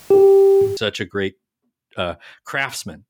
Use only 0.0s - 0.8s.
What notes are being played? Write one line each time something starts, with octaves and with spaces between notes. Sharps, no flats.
G4